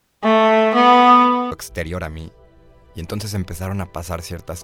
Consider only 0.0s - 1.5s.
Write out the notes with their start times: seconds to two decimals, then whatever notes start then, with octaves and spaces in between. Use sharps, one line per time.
0.24 A3
0.75 B3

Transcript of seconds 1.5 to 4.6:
exterior a mí. Y entonces empezaron a pasar ciertas